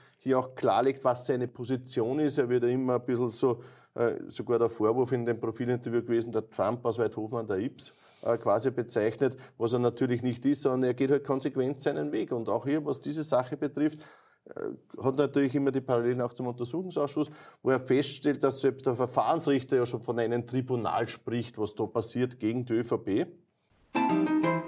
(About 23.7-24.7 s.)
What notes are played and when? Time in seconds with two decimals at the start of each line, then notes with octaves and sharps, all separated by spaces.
23.95 A#3 C4 E4 G5 A5
24.09 F3 G3 D#4 E4
24.26 D#4
24.43 E3 E4 C5 C6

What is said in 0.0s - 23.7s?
hier auch klarlegt, was seine Position ist. Er wird ja immer ein bisschen so, äh, sogar der Vorwurf in dem Profilinterview gewesen, der Trump aus Weidhofen an der Ips äh, quasi bezeichnet, was er natürlich nicht ist, sondern er geht halt konsequent seinen Weg. Und auch hier, was diese Sache betrifft, äh, hat natürlich immer die Parallelen auch zum Untersuchungsausschuss, wo er feststellt, dass selbst der Verfahrensrichter ja schon von einem Tribunal spricht, was da passiert gegen die ÖVP.